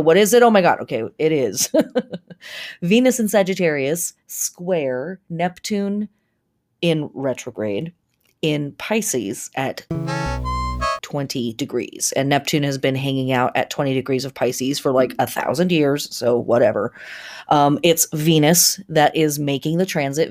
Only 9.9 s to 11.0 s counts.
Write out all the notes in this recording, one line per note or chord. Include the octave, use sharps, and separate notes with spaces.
C#3 E3
C#4 A4
B1
C6
C#5 D#5 E5